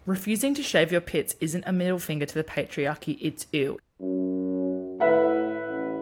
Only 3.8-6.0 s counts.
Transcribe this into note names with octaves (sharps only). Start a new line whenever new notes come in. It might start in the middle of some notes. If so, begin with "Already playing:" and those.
F#2
A2 B4 E5 F#5
A1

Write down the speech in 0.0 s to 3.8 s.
Refusing to shave your pits isn't a middle finger to the patriarchy, it's ill.